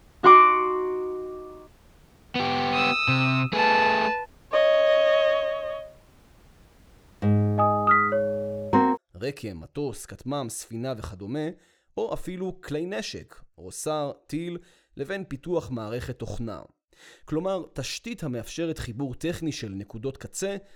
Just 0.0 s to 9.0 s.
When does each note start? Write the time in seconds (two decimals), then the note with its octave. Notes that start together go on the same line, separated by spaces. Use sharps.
0.23 D#4 F#4 F#5 C6 D6
2.35 B3 G4
2.73 D#6 E6
3.08 C3
3.53 A3 G#4 B4 A5
4.52 C#5 D#5
7.22 G#2
7.58 D#5 G#5 D#6
7.87 D#6 F6 B6
8.12 C#5
8.73 A#3 C4 F#4 A#5 C6